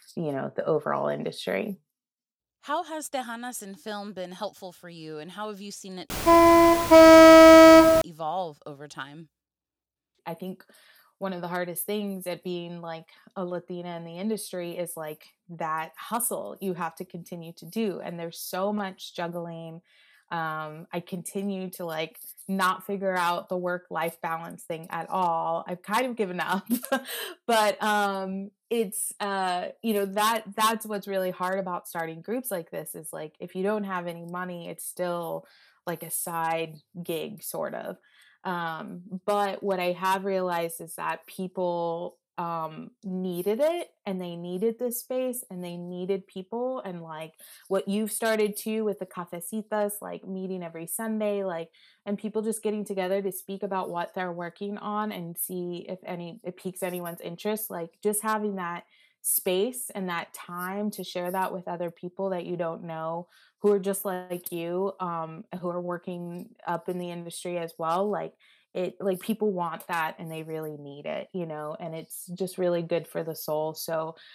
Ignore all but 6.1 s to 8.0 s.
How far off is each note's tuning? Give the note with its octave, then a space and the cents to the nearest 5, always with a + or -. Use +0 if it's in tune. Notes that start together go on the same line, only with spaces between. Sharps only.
E4 +35
E4 -35